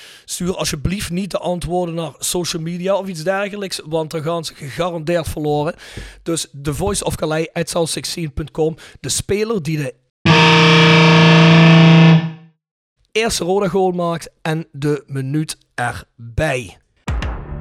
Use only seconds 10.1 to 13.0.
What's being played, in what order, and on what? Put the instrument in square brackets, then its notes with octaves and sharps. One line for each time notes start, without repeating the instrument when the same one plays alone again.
[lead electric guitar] E3 A#4